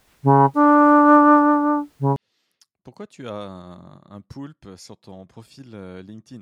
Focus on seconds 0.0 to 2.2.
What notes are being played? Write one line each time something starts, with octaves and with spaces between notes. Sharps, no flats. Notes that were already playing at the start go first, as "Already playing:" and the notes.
C#3
D4
C#3